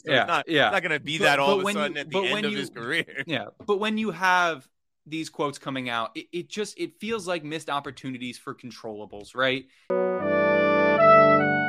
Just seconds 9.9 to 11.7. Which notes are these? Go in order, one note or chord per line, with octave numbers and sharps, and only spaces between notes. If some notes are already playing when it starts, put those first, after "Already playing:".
Already playing: F#3 B3
G2 E3 A3 D4 D5
G2 D3 A3 D4 E5
F#5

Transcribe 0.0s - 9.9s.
So yeah, it's not, yeah. not going to be that but, all but of a sudden you, at the end of you, his career. Yeah. But when you have these quotes coming out, it, it just it feels like missed opportunities for controllables, right?